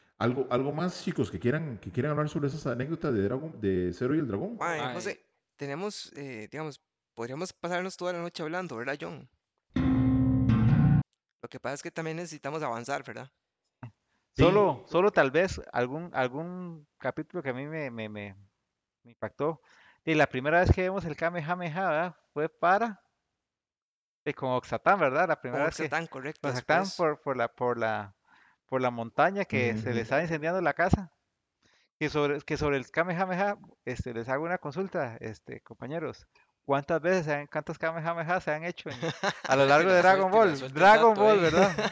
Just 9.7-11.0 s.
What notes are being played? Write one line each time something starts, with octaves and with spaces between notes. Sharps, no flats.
D#1 C2 C4
F#1 A#2 A3 A#3
F1 A#1 F2 D3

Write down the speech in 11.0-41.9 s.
Lo que pasa es que también necesitamos avanzar, ¿verdad? Sí. Solo, solo tal vez algún, algún capítulo que a mí me, me, me, me impactó. Y la primera vez que vemos el Kamehameha ¿verdad? fue para eh, con Oxatán, ¿verdad? La primera vez que tan correcto. Oxatán por, por la, por la, por la montaña que se le estaba incendiando la casa. Que sobre, que sobre el Kamehameha, este, les hago una consulta, este, compañeros. ¿Cuántas veces, se han, cuántos Kamehameha se han hecho en- a lo largo de Dragon Ball? Dragon el dato Ball. ¿verdad?